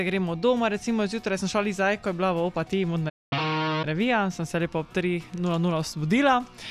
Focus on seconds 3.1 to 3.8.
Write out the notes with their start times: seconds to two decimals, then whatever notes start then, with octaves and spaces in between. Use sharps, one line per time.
3.33 C#3
3.38 D#3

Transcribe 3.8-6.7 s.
revija, sem se lepo ob 3.00 osvobodila,